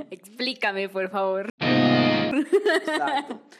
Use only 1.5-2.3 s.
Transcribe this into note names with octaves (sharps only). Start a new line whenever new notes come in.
D#2 G#2 C3 A#3 B3 D#4 F4 D#5